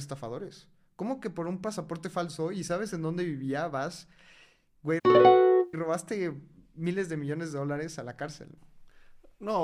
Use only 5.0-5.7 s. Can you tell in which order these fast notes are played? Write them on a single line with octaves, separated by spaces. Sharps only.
F#4 A4 D5 B4 F#5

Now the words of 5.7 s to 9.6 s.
robaste miles de millones de dólares a la cárcel? No,